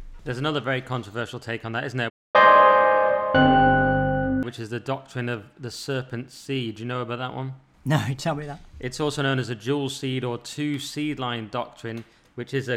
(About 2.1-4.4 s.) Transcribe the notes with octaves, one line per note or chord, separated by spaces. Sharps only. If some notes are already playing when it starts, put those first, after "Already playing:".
C5 D5 D#5 G#5 C6 G6
G1 C4 F#6